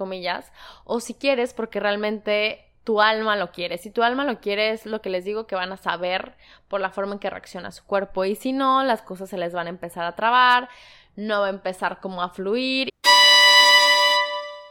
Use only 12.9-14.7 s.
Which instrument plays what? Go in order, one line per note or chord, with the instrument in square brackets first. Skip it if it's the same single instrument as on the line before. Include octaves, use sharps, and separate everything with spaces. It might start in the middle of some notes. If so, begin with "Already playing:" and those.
[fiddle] D5 B5